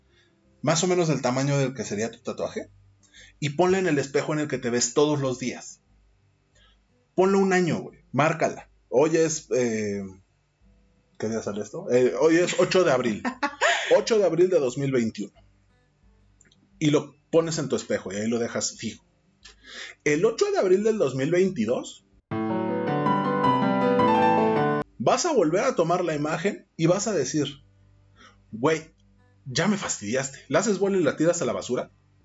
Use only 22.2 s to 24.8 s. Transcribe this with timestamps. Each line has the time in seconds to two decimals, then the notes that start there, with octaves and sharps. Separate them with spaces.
22.31 A2
22.50 F#3
22.68 B3
22.87 D3 F#5
23.06 G3 B5
23.24 B3 C6
23.43 C3 B5
23.62 G3
23.81 B3
23.99 A2 B5
24.08 A5
24.15 G5
24.18 E3 A5
24.37 A3
24.56 D3 F#5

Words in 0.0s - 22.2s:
más o menos del tamaño del que sería tu tatuaje, y ponla en el espejo en el que te ves todos los días. Ponlo un año, güey. Márcala. Hoy es. Eh, ¿Qué día sale esto? Eh, hoy es 8 de abril. 8 de abril de 2021. Y lo pones en tu espejo y ahí lo dejas fijo. El 8 de abril del 2022